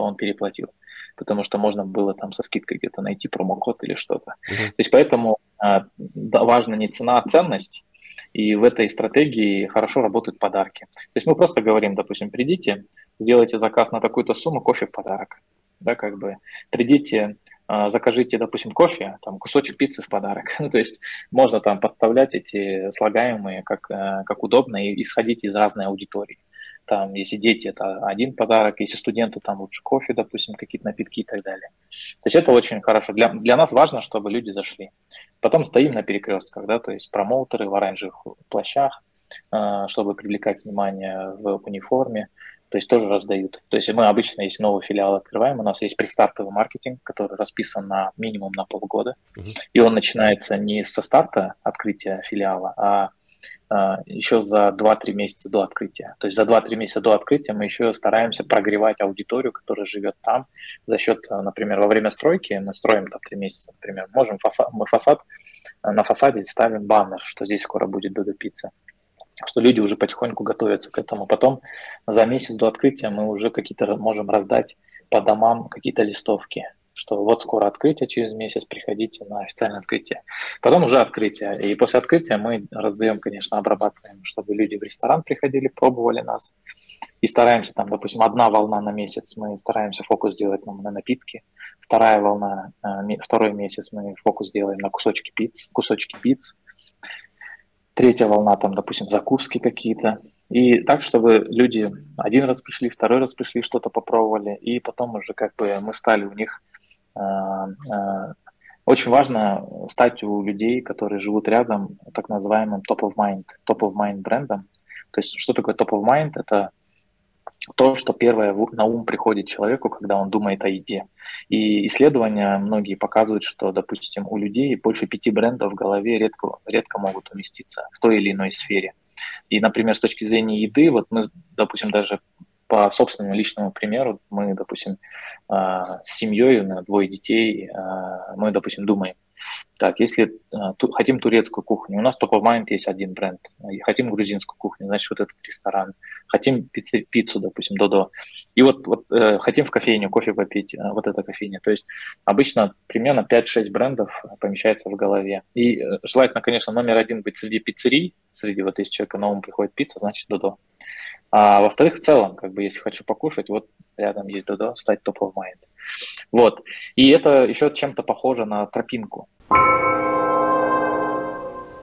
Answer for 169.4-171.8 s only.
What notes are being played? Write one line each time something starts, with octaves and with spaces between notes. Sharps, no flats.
B1 C#3 C5 C6 E6 C#7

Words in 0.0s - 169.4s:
он переплатил, потому что можно было там со скидкой где-то найти промокод или что-то. Uh-huh. То есть поэтому а, важна не цена, а ценность. И в этой стратегии хорошо работают подарки. То есть мы просто говорим, допустим, придите, сделайте заказ на такую-то сумму, кофе в подарок да, как бы придите, а, закажите, допустим, кофе, там кусочек пиццы в подарок. Ну, то есть можно там подставлять эти слагаемые как, э, как удобно и исходить из разной аудитории. Там, если дети, это один подарок, если студенты, там лучше кофе, допустим, какие-то напитки и так далее. То есть это очень хорошо. Для, для нас важно, чтобы люди зашли. Потом стоим на перекрестках, да, то есть промоутеры в оранжевых плащах, а, чтобы привлекать внимание в униформе, то есть тоже раздают. То есть мы обычно, если новый филиал открываем, у нас есть предстартовый маркетинг, который расписан на минимум на полгода, uh-huh. и он начинается не со старта открытия филиала, а а, еще за 2-3 месяца до открытия. То есть за 2-3 месяца до открытия мы еще стараемся прогревать аудиторию, которая живет там, за счет, например, во время стройки, мы строим там 3 месяца, например, можем фасад, мы фасад, на фасаде ставим баннер, что здесь скоро будет Додо Пицца что люди уже потихоньку готовятся к этому. Потом за месяц до открытия мы уже какие-то можем раздать по домам какие-то листовки, что вот скоро открытие, через месяц приходите на официальное открытие. Потом уже открытие. И после открытия мы раздаем, конечно, обрабатываем, чтобы люди в ресторан приходили, пробовали нас. И стараемся там, допустим, одна волна на месяц, мы стараемся фокус сделать на, на напитки. Вторая волна, э, второй месяц мы фокус делаем на кусочки пиц, кусочки пиц. Третья волна, там, допустим, закуски какие-то. И так, чтобы люди один раз пришли, второй раз пришли, что-то попробовали, и потом уже как бы мы стали у них а, а, очень важно стать у людей, которые живут рядом, так называемым top of mind, top of mind брендом. То есть что такое top of mind? Это то, что первое на ум приходит человеку, когда он думает о еде. И исследования многие показывают, что, допустим, у людей больше пяти брендов в голове редко, редко могут уместиться в той или иной сфере. И, например, с точки зрения еды, вот мы, допустим, даже по собственному личному примеру, мы, допустим, а, с семьей, меня двое детей, а, мы, допустим, думаем, так, если а, хотим турецкую кухню, у нас только в Mind есть один бренд. Хотим грузинскую кухню, значит, вот этот ресторан. Хотим пиццу, пиццу допустим, Додо. И вот, вот э, хотим в кофейню кофе попить, вот эта кофейня. То есть обычно примерно 5-6 брендов помещается в голове. И э, желательно, конечно, номер один быть среди пиццерий, среди вот если человека новому приходит пицца, значит Додо. А во-вторых, в целом, как бы, если хочу покушать, вот рядом есть Додо, стать top of mind. Вот. И это еще чем-то похоже на тропинку.